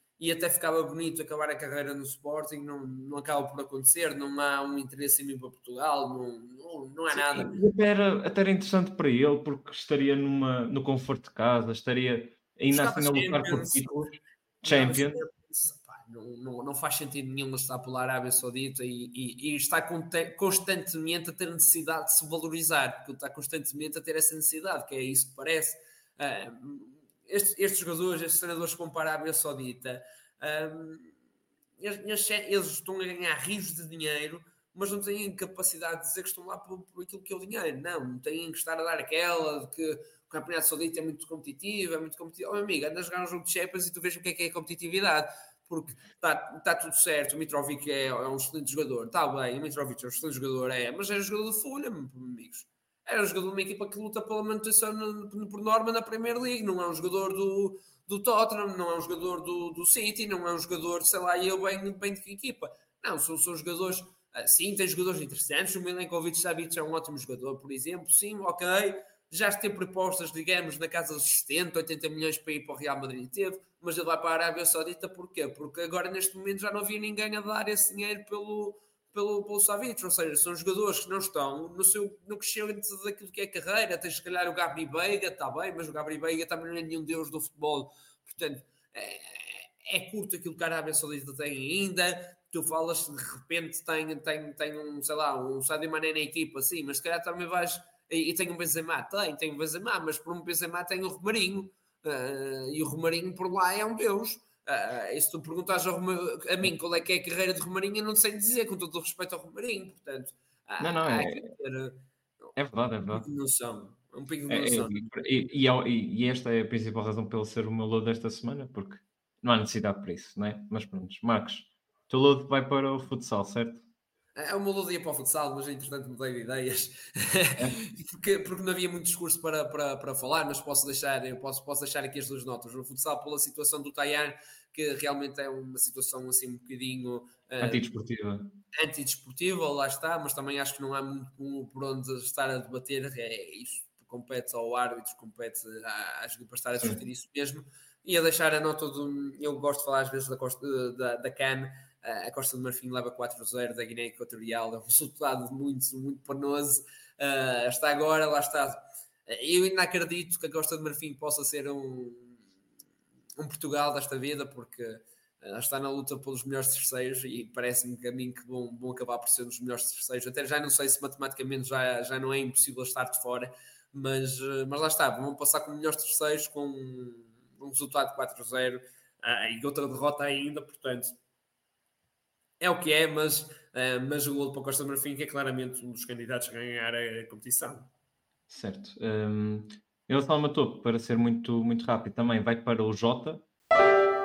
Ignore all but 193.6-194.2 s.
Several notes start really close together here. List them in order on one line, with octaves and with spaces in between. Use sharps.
E5 D5 G4